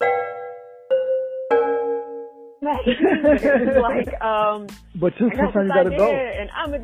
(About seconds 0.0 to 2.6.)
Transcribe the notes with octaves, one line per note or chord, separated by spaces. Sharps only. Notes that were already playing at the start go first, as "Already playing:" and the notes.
B4 D5 F5 G5
C5
C#4 A#4 D5 G#5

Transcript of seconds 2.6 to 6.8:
magazine. but like, um, but just sometimes you gotta go. and I'm gonna